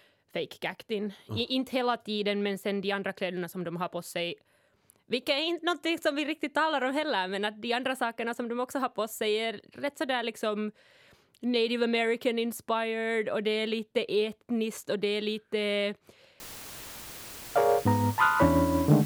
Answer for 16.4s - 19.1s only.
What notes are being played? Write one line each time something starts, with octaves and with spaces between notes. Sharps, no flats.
G#4 A#4 C#5 D5 F5
G#2 B3 A#5
A5 B5 C6 D#6 F6 F#6
E2 C#4 D4 E4 C#5 B5
D3 D#3 G#3 A3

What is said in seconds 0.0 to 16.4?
fake cactin. Oh. Inte hela tiden, men sen de andra kläderna som de har på sig vilket är inte någonting som vi riktigt talar om heller, men att de andra sakerna som de också har på sig är rätt sådär liksom native american inspired och det är lite etniskt och det är lite,